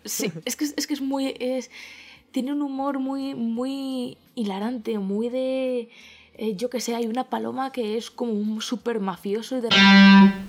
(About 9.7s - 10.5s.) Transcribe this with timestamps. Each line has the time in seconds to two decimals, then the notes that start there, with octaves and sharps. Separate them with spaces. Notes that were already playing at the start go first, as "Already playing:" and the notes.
9.71 G3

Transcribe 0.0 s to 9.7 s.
Sí, es que es que es muy es tiene un humor muy muy hilarante, muy de eh, yo que sé, hay una paloma que es como un súper mafioso y de